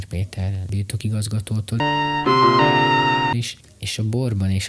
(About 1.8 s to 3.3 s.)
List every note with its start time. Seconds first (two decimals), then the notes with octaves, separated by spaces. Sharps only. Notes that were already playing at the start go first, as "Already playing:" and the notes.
Already playing: D3 A#5
2.26 C3 C6
2.42 A#2
2.59 D3 A#5